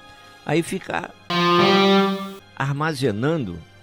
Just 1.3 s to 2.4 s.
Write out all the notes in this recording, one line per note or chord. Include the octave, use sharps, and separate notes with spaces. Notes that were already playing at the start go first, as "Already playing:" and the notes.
Already playing: F3
G3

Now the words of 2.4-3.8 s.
armazenando